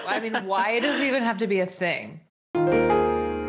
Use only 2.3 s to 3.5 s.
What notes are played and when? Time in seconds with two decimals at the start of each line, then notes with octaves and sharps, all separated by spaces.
2.55 D#3 F4
2.67 C5
2.72 D#2 A#4
2.90 G#4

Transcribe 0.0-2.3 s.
I mean, why does it even have to be a thing?